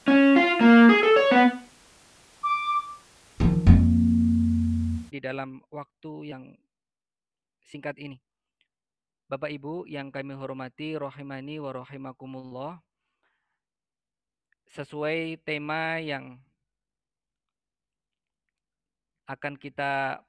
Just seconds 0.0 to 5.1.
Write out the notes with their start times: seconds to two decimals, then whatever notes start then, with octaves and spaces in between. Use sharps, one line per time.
0.08 C#4
0.36 F4
0.61 A#3
0.89 G#4
1.03 A4
1.16 C#5
1.31 B3
2.43 D6
3.40 D#3 F3
3.67 F2 A#3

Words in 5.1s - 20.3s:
di dalam waktu yang singkat ini. Bapak Ibu yang kami hormati rahimani wa rahimakumullah. Sesuai tema yang akan kita